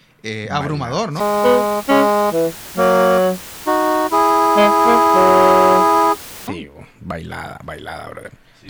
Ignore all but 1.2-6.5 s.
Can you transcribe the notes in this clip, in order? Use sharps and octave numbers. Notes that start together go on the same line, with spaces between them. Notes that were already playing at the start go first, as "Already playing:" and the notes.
Already playing: G#3
B3
G#3 C#4
E3
F#3 A#3
D#4 F#4
E4 G#4
G#3
A#3
F#3